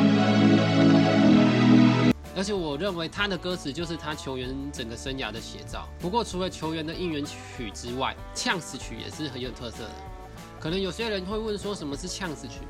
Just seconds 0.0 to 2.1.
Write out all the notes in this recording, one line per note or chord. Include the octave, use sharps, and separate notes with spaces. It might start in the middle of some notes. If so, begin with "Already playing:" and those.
Already playing: A2 E3 G#3 C#4 E5
F#5
E5
F#5
E2 B2 G#3 B3 D#4 E5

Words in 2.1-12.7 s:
而且我认为他的歌词就是他球员整个生涯的写照。不过除了球员的应援曲之外，呛死曲也是很有特色的。可能有些人会问说什么是呛死曲？